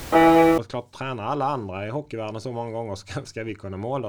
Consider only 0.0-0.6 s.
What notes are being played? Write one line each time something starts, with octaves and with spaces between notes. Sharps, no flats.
E3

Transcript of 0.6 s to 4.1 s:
Och klart tränar alla andra i hockeyvärlden så många gånger ska, ska vi kunna måla